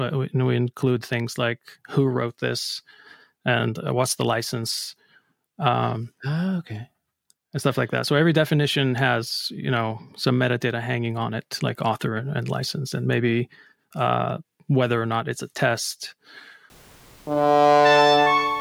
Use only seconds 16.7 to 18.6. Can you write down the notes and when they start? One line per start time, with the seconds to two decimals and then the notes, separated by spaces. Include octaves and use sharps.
17.28 D3
17.85 A5
18.26 C#6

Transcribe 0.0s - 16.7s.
Uh, we, we, include things like who wrote this and uh, what's the license. Um, oh, okay. And stuff like that. So every definition has, you know, some metadata hanging on it, like author and, and license, and maybe uh, whether or not it's a test.